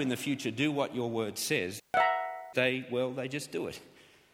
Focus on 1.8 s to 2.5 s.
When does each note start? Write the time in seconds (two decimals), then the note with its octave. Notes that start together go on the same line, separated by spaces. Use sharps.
1.94 F#5
1.97 E5
2.00 A#5